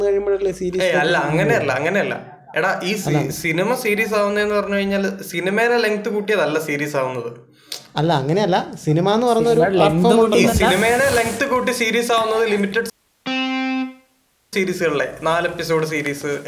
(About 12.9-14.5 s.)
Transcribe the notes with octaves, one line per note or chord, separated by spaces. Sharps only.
C4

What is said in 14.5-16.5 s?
സീരീസുകളിലെ നാല് എപ്പിസോഡ് സീരീസ്